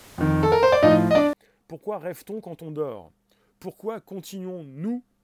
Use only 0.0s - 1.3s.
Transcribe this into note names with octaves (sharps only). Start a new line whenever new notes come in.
F2 D#3
A4
A#4
C5
D5
A2 F3 D#4 D#5
D#5
D4 D5